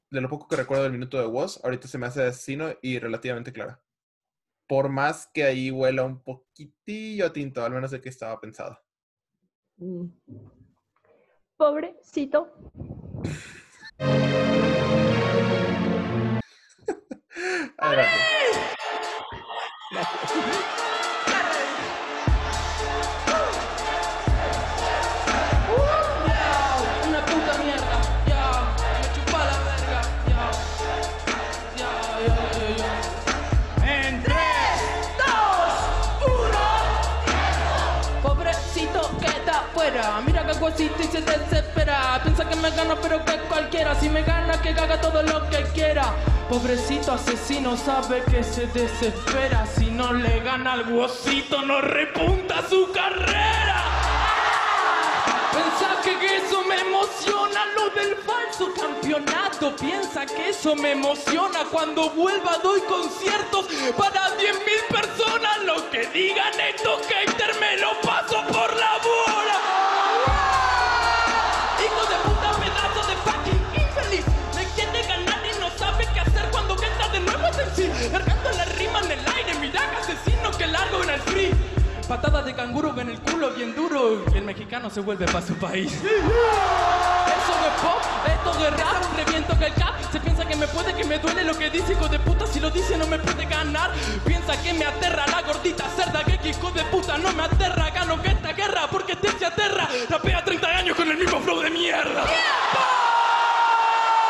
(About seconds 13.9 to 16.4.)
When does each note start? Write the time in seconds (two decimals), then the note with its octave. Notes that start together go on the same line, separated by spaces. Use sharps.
13.98 F#2 C#3 A3 C5 D#5
14.50 F2 C3 D#3 A3 C5 D#5
15.02 A#2 F#3 A3 A#4 C#5
15.54 F#2 F3 A3
16.06 A#2 A3